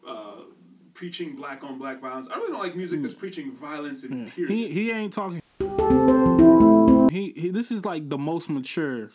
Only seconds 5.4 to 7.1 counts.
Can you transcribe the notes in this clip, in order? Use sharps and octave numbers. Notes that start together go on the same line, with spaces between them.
G4
A4
C4
C5
F3
E4
A3
C4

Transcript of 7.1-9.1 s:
He, he this is like the most mature.